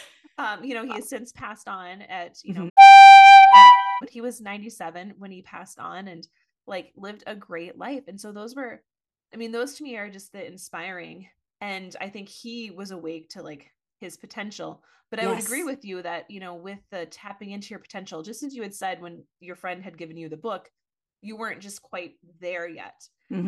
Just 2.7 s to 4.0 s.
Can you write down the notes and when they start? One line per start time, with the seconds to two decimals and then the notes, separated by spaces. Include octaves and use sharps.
2.78 G5
3.53 B5